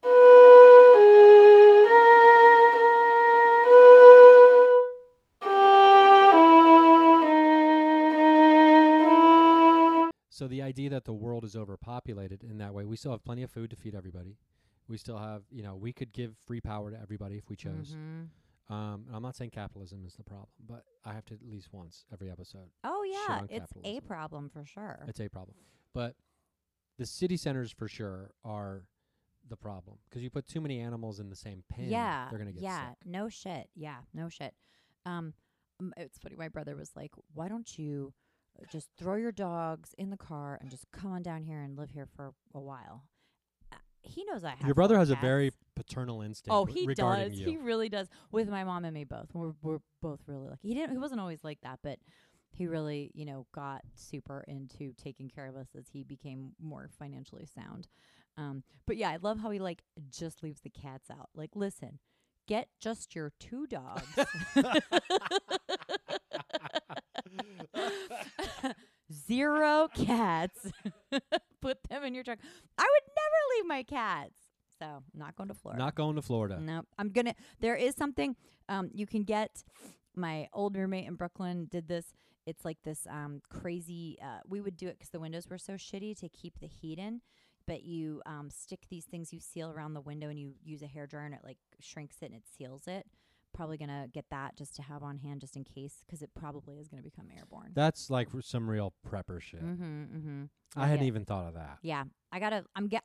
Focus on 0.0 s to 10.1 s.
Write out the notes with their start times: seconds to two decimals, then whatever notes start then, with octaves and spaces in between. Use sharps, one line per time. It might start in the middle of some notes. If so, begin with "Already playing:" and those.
0.08 B4
0.98 G#4
1.88 A#4
2.77 A#4
3.67 B4
5.46 G4
6.36 E4
7.26 D#4
8.15 D#4
9.04 E4